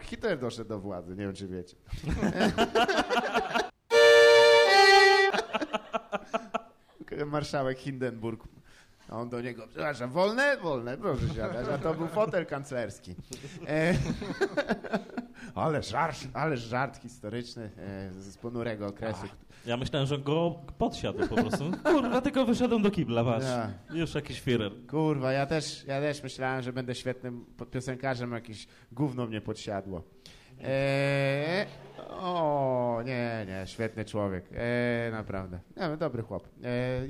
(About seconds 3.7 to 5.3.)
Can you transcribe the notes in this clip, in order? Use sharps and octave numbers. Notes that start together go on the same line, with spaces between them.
A#4 D5
G4 G#4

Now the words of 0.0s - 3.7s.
Hitler doszedł do władzy, nie wiem czy wiecie.